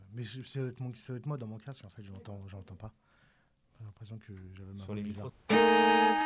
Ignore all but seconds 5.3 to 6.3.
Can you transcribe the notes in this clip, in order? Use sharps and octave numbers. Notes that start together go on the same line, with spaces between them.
A3 A#3 D#4 G#5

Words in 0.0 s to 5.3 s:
Mais ça doit, être moi dans mon casque, en fait, je n'entends pas. J'ai l'impression que j'avais ma Sur les voix micros, bizarre.